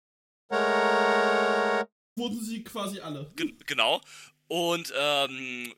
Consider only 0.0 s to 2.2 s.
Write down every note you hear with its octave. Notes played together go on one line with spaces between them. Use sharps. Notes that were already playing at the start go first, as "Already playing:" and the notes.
G#3 A3 A#4 C#5 F#5 A#5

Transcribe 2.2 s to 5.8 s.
wurden sie quasi alle. Ge genau. Und ähm,